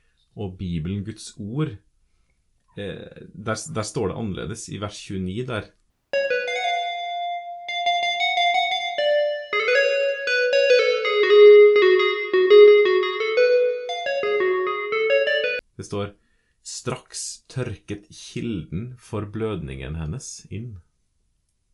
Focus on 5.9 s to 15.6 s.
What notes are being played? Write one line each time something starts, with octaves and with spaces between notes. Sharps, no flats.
C#5
B4
F5
F#5
F5
F5
F5
F5
F#5
F5
F#5
F5
D5
G#4
A4
B4
C#5
B4
C#5
B4
A4
G#4
F#4
G#4
G#4
F#4
G#4
F#4
G#4
G#4
F#4
G#4
A4
B4
F5
C#5
G#4
F#4
G#4
A4
C#5
D5
B4